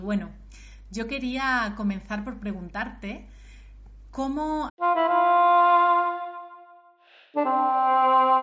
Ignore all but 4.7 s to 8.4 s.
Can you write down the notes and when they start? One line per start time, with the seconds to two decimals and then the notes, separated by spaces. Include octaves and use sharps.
4.81 F4
4.95 E4
5.09 F4
7.36 D4
7.46 C4